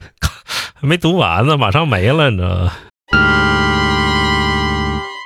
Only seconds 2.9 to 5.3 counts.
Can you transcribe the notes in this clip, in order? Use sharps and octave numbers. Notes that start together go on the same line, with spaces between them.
D2 G#2 G4 B5 C6 F6